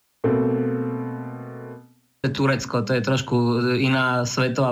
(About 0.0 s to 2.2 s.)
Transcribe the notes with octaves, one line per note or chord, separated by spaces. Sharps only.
B2 A3 A#3 C4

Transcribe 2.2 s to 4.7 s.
je Turecko, to je trošku iná svetová